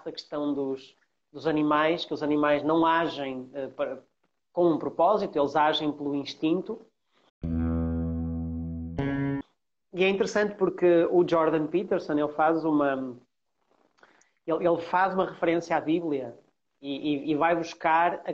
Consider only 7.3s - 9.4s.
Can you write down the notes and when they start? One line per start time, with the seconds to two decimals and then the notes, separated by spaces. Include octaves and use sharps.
7.43 E2
8.99 C#3